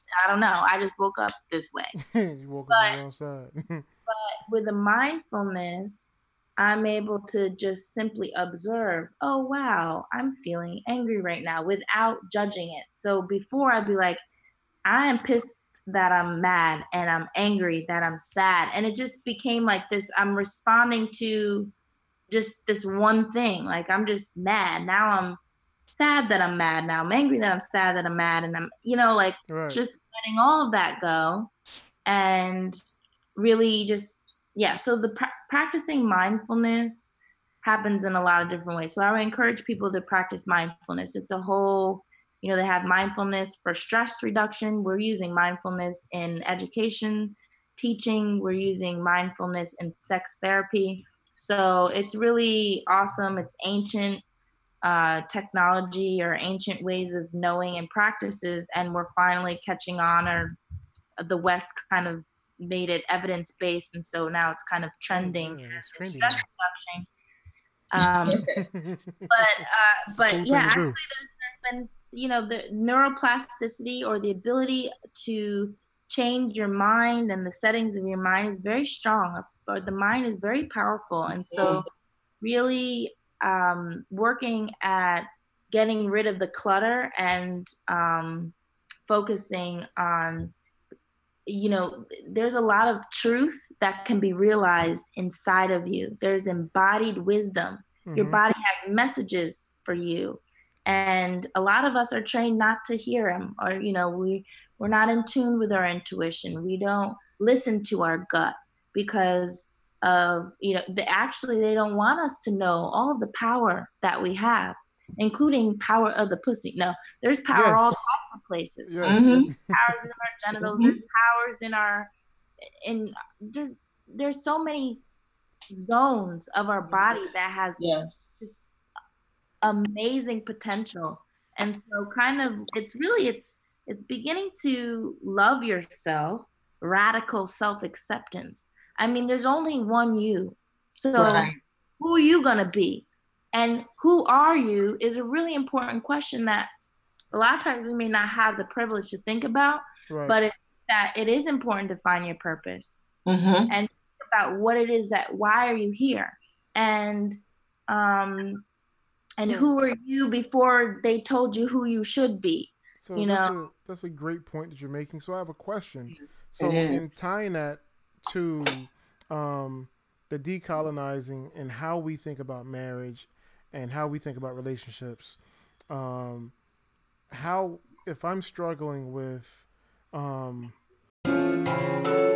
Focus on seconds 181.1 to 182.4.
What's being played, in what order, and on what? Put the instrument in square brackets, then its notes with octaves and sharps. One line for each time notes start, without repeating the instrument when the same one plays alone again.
[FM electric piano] E3 C#4 F4 [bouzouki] F3 A3
[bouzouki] C#3 C4 E4
F#3 A4 A5